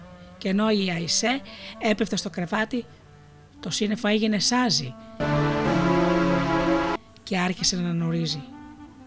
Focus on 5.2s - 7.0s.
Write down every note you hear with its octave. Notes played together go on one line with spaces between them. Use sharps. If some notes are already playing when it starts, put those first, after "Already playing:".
Already playing: E2 D3 A3 D4
C#3 F3 C#4 E4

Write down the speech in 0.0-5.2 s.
Και ενώ η Αϊσέ έπεφτε στο κρεβάτι, το σύννεφο έγινε σάζι